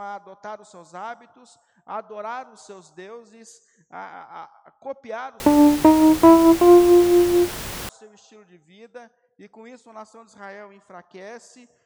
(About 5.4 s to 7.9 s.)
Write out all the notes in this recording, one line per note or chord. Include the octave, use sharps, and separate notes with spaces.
D4
D#4
E4
F4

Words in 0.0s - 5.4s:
a adotar os seus hábitos, a adorar os seus deuses, a, a, a copiar o